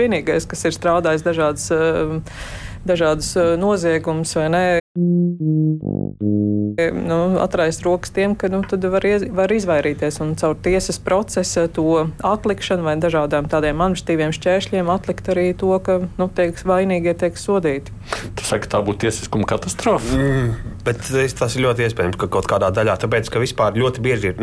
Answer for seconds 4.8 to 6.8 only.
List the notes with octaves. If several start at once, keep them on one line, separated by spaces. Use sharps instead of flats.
F3
D#3
G1
G#2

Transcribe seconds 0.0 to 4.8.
vienīgais, kas ir strādājis dažādas. Dažādas eh, noziegumus, vai ne?